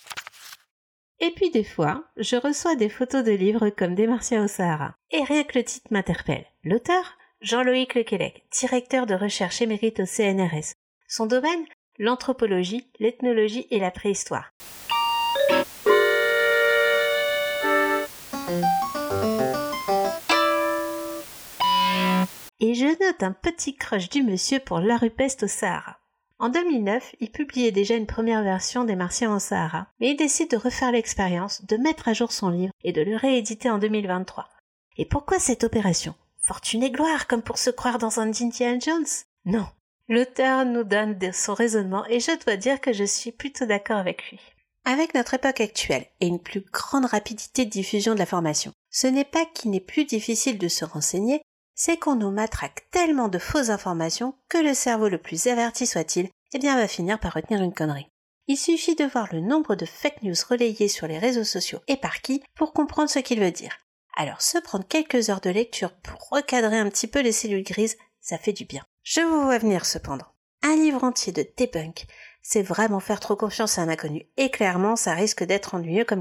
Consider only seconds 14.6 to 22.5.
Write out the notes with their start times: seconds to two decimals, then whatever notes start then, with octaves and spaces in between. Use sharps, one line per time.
14.91 A#5 D6 D7
15.35 C#5 D5
15.50 C4 E4 F#4 A#5 E6 G#6
15.86 F#4 G#4 A#4 D5 F#5
17.62 D4 G4 A4
18.33 C#4
18.48 F3
18.63 G5
18.82 C#6
18.95 D4
19.10 G2
19.22 A3
19.39 C3
19.54 D4
19.72 C6
19.88 G3
20.05 E4
20.29 E4 D5
21.61 F#3 B5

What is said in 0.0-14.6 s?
Et puis des fois, je reçois des photos de livres comme Des Martiens au Sahara. Et rien que le titre m'interpelle. L'auteur Jean-Loïc Lequelec, directeur de recherche émérite au CNRS. Son domaine L'anthropologie, l'ethnologie et la préhistoire.